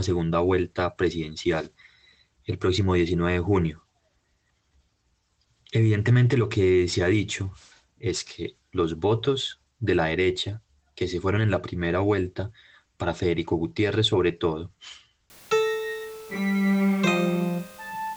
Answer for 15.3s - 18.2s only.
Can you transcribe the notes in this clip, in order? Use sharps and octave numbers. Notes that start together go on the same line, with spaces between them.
A4 A#6
G3 B6
F3 C5 D#5
A5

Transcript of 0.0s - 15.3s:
segunda vuelta presidencial el próximo 19 de junio. Evidentemente lo que se ha dicho es que los votos de la derecha que se fueron en la primera vuelta para Federico Gutiérrez sobre todo,